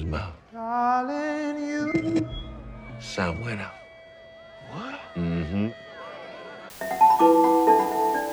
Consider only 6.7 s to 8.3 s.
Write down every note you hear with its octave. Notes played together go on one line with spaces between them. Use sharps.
E5
F#5
A5
B5
E4 B4 A5 D6
F#5 B5
D4 A4 E5 A5
F#5 B5
E5
E5
D4 D5